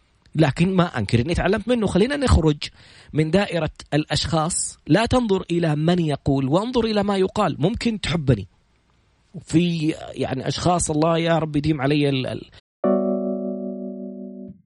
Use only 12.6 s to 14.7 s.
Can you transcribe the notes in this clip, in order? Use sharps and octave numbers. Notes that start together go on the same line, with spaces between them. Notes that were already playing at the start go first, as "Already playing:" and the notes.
G3 B3 F#4 C#5 D5 E5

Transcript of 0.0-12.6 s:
لكن ما أنكر إني تعلمت منه. خلينا نخرج من دائرة الأشخاص. لا تنظر إلى من يقول وانظر إلى ما يقال. ممكن تحبني. في يعني أشخاص الله يا رب يديم علي